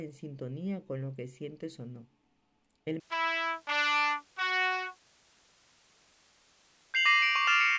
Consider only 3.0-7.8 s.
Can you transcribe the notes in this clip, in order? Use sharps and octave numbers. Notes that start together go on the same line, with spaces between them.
E4
D4
F#4
G6 C7 F7 F#7
D6 A#6 C7 D#7
D7
C#6
C#6 F6 A6 E7 F7
C#7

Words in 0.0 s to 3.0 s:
en sintonía con lo que sientes o no. El